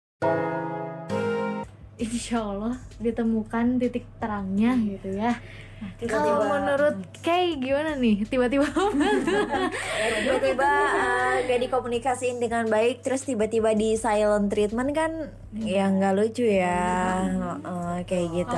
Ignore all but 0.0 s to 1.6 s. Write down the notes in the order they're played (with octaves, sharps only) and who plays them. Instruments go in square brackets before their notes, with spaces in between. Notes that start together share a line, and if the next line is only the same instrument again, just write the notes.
[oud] C#3 [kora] E3 [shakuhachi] G#4 [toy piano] C5 E5 A#5
[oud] G#3 C4 [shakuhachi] A#4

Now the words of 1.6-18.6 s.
Insya Allah ditemukan titik terangnya gitu ya. Kalau menurut Kay gimana nih? Tiba-tiba tiba-tiba eh, gak dikomunikasiin dengan baik terus tiba-tiba di silent treatment kan ya nggak lucu ya. Heeh, kayak gitu.